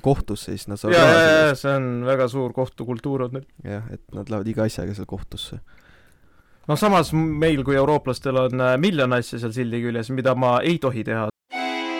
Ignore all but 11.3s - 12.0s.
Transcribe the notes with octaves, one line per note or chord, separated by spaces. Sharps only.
C4 E4 G#4 F#5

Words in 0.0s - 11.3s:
kohtusse, siis nad ja, saavad ja, ja eest. see on väga suur kohtukultuur on neil. jah, et nad lähevad iga asjaga seal kohtusse. noh, samas meil kui eurooplastel on äh, miljon asja seal sildi küljes, mida ma ei tohi teha